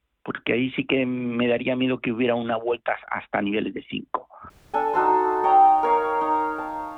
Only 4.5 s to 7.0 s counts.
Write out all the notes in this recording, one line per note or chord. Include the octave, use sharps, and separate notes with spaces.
D4 A4 G#5
D#4 F#4 A4 C5
D#4 C#5 G5 A#5
A#4 C#5 F5
D#4
A5